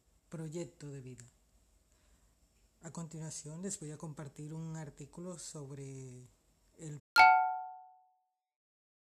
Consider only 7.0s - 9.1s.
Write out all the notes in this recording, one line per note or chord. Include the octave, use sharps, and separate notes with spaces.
F#5 A5 F6